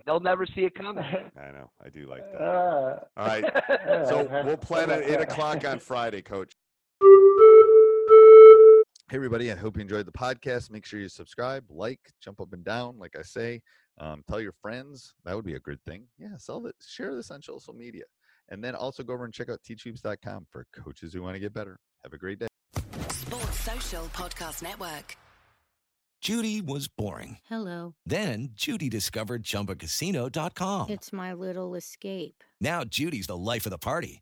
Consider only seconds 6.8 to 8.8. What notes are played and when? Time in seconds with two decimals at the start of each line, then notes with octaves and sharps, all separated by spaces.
7.03 G4
7.39 A4
8.09 A4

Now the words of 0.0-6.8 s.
They'll never see it coming. I know. I do like that. Uh, All right. So we'll plan at eight o'clock on Friday, Coach.